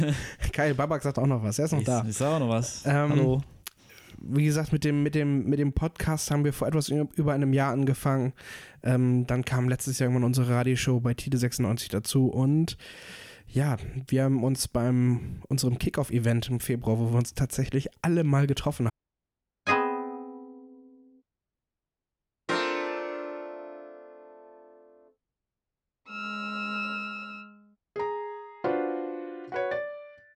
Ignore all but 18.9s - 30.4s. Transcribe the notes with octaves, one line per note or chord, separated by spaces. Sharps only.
B3 C4 G#4 D#5 G#5
A3 C4 D4 F4 A#4
G#3 E6 F6
G#4 A#5
D4 F4 F#4 B4 C5
F#4 B4 C#5
D5 A6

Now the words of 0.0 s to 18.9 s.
Kyle Babak sagt auch noch was. Er ist noch ich, da. Ich sag auch noch was. Ähm, Hallo. Wie gesagt, mit dem, mit, dem, mit dem Podcast haben wir vor etwas über einem Jahr angefangen. Ähm, dann kam letztes Jahr irgendwann unsere Radioshow bei Tide 96 dazu und ja, wir haben uns beim unserem Kickoff-Event im Februar, wo wir uns tatsächlich alle mal getroffen